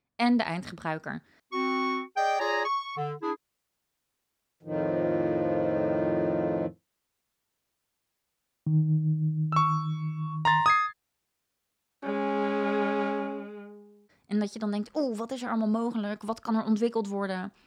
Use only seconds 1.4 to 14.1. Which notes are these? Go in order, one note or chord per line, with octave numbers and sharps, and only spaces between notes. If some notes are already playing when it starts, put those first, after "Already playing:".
C4 F#4 C#6
G#4 D5 D#5 G5
F4 G#4 C#5 D5 G#5 A#5
C#6
D3
D4 E4 G#4
F2 A2 D#3 F3
D#3
C#6 E6
A#5 C6 A6
D#6 G#6 C7
G#3 C#4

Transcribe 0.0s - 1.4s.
en de eindgebruiker.